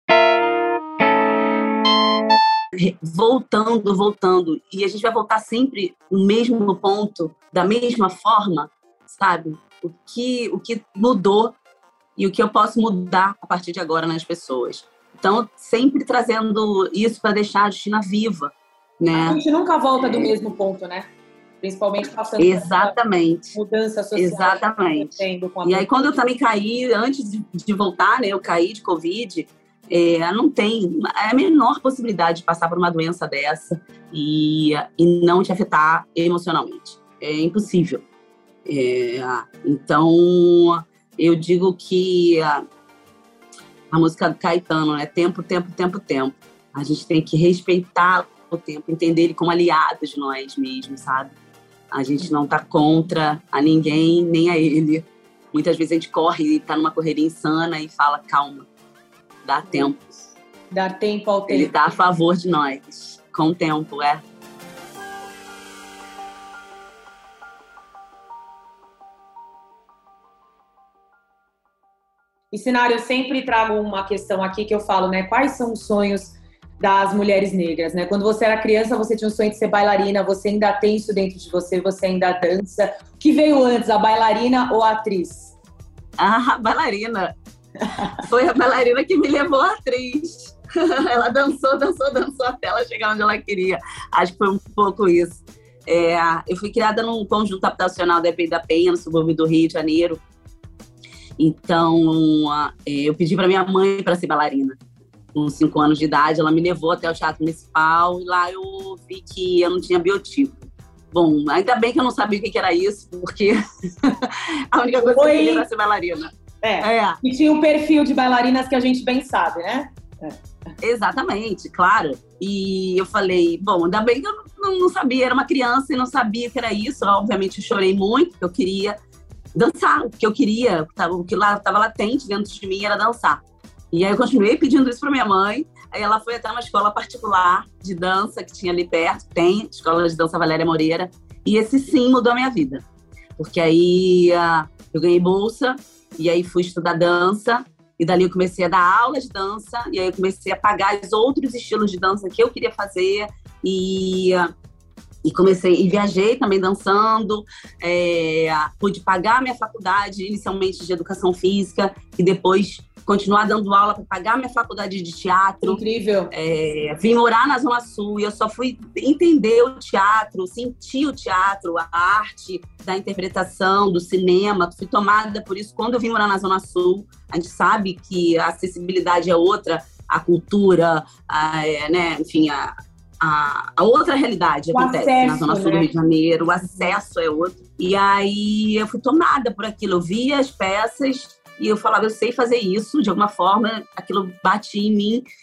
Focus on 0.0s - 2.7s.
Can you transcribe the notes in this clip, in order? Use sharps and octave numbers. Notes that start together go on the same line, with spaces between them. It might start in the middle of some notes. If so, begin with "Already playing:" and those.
F4 A#4 E5
D#4
A3 C#4 A4
C6
A5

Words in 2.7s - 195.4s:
voltando, voltando. E a gente vai voltar sempre no mesmo ponto, da mesma forma, sabe? O que, o que mudou e o que eu posso mudar a partir de agora nas pessoas. Então, sempre trazendo isso para deixar a Justina viva, né? A gente nunca volta do mesmo ponto, né? Principalmente passando Exatamente. mudança social. Exatamente. E aí, quando eu também caí, antes de, de voltar, né? Eu caí de Covid, é, não tem é a menor possibilidade de passar por uma doença dessa e, e não te afetar emocionalmente. É impossível. É, então, eu digo que a, a música do Caetano, né? Tempo, tempo, tempo, tempo. A gente tem que respeitar o tempo, entender ele como aliado de nós mesmos, sabe? A gente não tá contra a ninguém, nem a ele. Muitas vezes a gente corre e tá numa correria insana e fala, calma, dá tempo. Dar tempo ao tempo. Ele tá a favor de nós, com o tempo, é. E cenário, eu sempre trago uma questão aqui que eu falo, né? Quais são os sonhos das mulheres negras, né? Quando você era criança, você tinha um sonho de ser bailarina, você ainda tem isso dentro de você, você ainda dança. O que veio antes, a bailarina ou a atriz? Ah, bailarina. Foi a bailarina que me levou a atriz. ela dançou, dançou, dançou até ela chegar onde ela queria. Acho que foi um pouco isso. É, eu fui criada num conjunto habitacional da EPI da Penha, no subúrbio do Rio de Janeiro. Então, é, eu pedi para minha mãe para ser bailarina. Com cinco anos de idade, ela me levou até o Teatro Municipal e lá eu vi que eu não tinha biotipo. Bom, ainda bem que eu não sabia o que era isso, porque a única coisa Oi. que eu queria era ser bailarina. É. é. E tinha um perfil de bailarinas que a gente bem sabe, né? É. Exatamente, claro. E eu falei, bom, ainda bem que eu não, não, sabia, era uma criança e não sabia que era isso. Obviamente, eu chorei muito, eu queria dançar, o que eu queria, o que lá estava latente dentro de mim era dançar. E aí eu continuei pedindo isso para minha mãe. Aí ela foi até uma escola particular de dança que tinha ali perto, tem, Escola de Dança Valéria Moreira. E esse sim mudou a minha vida. Porque aí uh, eu ganhei bolsa e aí fui estudar dança. E dali eu comecei a dar aula de dança. E aí eu comecei a pagar os outros estilos de dança que eu queria fazer. E, e comecei e viajei também dançando é, pude pagar minha faculdade inicialmente de educação física e depois continuar dando aula para pagar minha faculdade de teatro. Incrível. É, vim morar na zona sul e eu só fui entender o teatro sentir o teatro a arte da interpretação do cinema. Fui tomada por isso. Quando eu vim morar na zona sul a gente sabe que a acessibilidade é outra a cultura, a, é, né, enfim, a, a, a, outra realidade o acontece acesso, na Zona Sul né? do Rio de Janeiro, o acesso é outro. E aí eu fui tomada por aquilo, eu via as peças e eu falava, eu sei fazer isso, de alguma forma, aquilo batia em mim